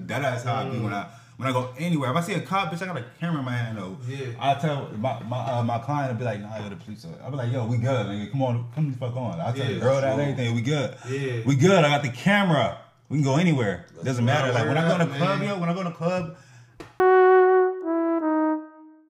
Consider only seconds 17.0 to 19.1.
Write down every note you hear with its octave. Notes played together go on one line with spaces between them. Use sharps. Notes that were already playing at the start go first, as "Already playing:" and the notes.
Already playing: F#4
E4
D#4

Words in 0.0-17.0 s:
That's how I be when I when I go anywhere. If I see a cop, bitch, I got a camera in my hand. Though, Yeah. I tell my my uh, my client, I'll be like, Nah, yo, the police. I'll be like, Yo, we good, nigga. Come on, come the fuck on. I tell Yeah, the girl that and everything. We good. Yeah. we good. I got the camera. We can go anywhere. Doesn't matter. Like when I go to the club, yo, when I go to the club.